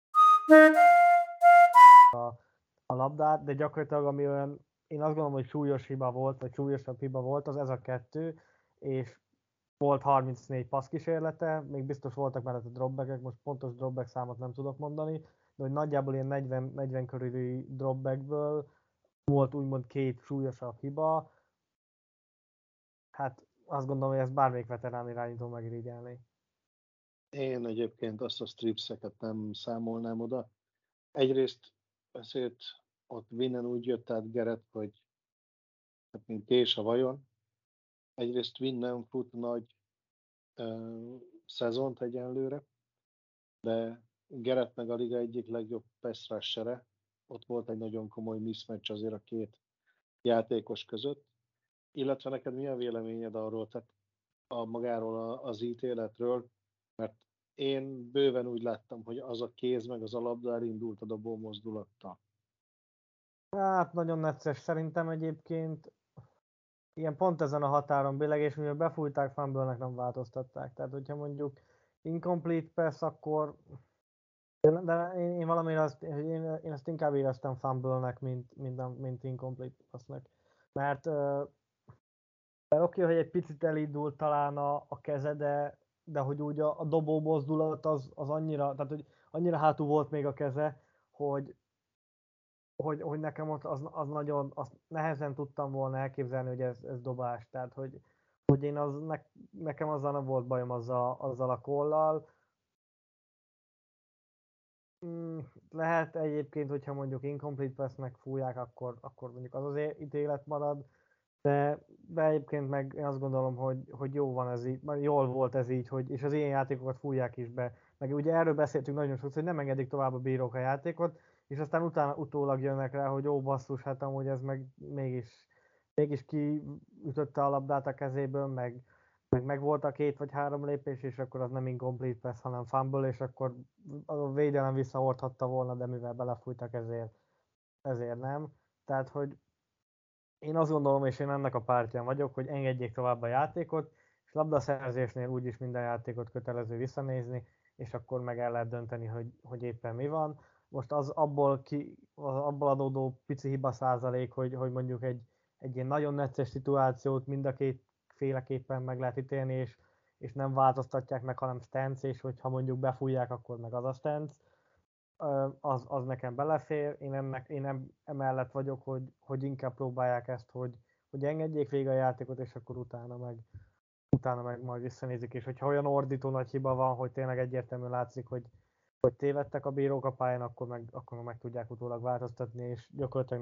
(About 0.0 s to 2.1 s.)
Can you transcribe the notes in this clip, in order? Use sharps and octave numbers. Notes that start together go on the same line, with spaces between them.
D#6
D#4
F5
F5
B5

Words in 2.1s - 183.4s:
a, a labdát, de gyakorlatilag ami olyan, én azt gondolom, hogy súlyos hiba volt, vagy súlyosabb hiba volt, az ez a kettő, és volt 34 passzkísérlete, még biztos voltak mellett a dropbackek, most pontos dropback számot nem tudok mondani, de hogy nagyjából ilyen 40, 40 körüli dropbackből volt úgymond két súlyosabb hiba, hát azt gondolom, hogy ezt bármelyik veterán irányító megirigyelni. Én egyébként azt a stripseket nem számolnám oda. Egyrészt azért ott Vinnen úgy jött át Geret, hogy hát mint Kés a vajon. Egyrészt Vinnen fut nagy uh, szezont egyenlőre, de Geret meg a liga egyik legjobb pass Ott volt egy nagyon komoly mismatch azért a két játékos között. Illetve neked mi a véleményed arról, tehát a magáról az ítéletről, mert én bőven úgy láttam, hogy az a kéz meg az a labda elindult a dobó mozdulattal. Hát nagyon necces szerintem egyébként. Ilyen pont ezen a határon billeg, és mivel befújták, fumble nem változtatták. Tehát, hogyha mondjuk incomplete pass, akkor de én, én valamiért azt, én, én ezt inkább éreztem fumble-nek, mint, mint, mint incomplete passnek. Mert uh, oké, okay, hogy egy picit elindult talán a, a keze, de de hogy úgy a, a dobó mozdulat az, az annyira, tehát hogy annyira hátul volt még a keze, hogy, hogy, hogy nekem ott az, az nagyon, azt nehezen tudtam volna elképzelni, hogy ez, ez dobás, tehát hogy, hogy én az, ne, nekem azzal nem volt bajom azzal, azzal a kollal. Hmm, lehet egyébként, hogyha mondjuk incomplete pass fújják, akkor, akkor mondjuk az az ítélet marad, de, de egyébként meg én azt gondolom, hogy, hogy jó van ez így, jól volt ez így, hogy, és az ilyen játékokat fújják is be. Meg ugye erről beszéltünk nagyon sokszor, hogy nem engedik tovább a bírók a játékot, és aztán utána utólag jönnek rá, hogy ó basszus, hát amúgy ez meg mégis, mégis kiütötte a labdát a kezéből, meg, meg, meg volt a két vagy három lépés, és akkor az nem incomplete pass, hanem fumble, és akkor a védelem visszahordhatta volna, de mivel belefújtak, ezért, ezért nem. Tehát, hogy én azt gondolom, és én ennek a pártján vagyok, hogy engedjék tovább a játékot, és labdaszerzésnél úgyis minden játékot kötelező visszanézni, és akkor meg el lehet dönteni, hogy, hogy éppen mi van. Most az abból, ki, abból adódó pici hiba százalék, hogy, hogy mondjuk egy, egy ilyen nagyon necces szituációt mind a két féleképpen meg lehet ítélni, és, és nem változtatják meg, hanem stance, és hogyha mondjuk befújják, akkor meg az a stance az, az nekem belefér. Én, ennek, én em, emellett vagyok, hogy, hogy inkább próbálják ezt, hogy, hogy engedjék végig a játékot, és akkor utána meg, utána meg majd visszanézik, és hogyha olyan ordító nagy hiba van, hogy tényleg egyértelműen látszik, hogy, hogy tévedtek a bírók a pályán, akkor meg, akkor meg tudják utólag változtatni, és gyakorlatilag